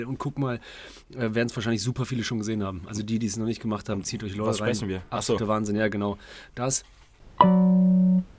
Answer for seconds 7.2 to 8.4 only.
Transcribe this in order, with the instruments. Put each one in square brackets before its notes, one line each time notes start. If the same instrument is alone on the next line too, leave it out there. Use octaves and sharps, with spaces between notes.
[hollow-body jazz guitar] F#3 D5 B5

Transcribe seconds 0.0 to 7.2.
und guck mal, äh, werden es wahrscheinlich super viele schon gesehen haben. Also die, die es noch nicht gemacht haben, zieht euch Leute Was rein. sprechen wir? Ach so. Absoluter Wahnsinn, ja genau. Das.